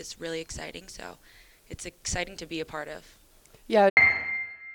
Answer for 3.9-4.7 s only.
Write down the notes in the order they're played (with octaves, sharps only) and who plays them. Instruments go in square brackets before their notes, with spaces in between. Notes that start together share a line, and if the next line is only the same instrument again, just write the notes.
[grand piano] C7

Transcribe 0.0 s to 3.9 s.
is really exciting. So it's exciting to be a part of. Yeah, I